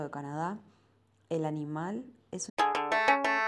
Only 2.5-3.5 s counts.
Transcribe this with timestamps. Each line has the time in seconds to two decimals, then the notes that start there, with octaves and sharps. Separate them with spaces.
2.58 D3 G#4
2.75 D3
2.92 A3
3.08 C#4
3.24 A3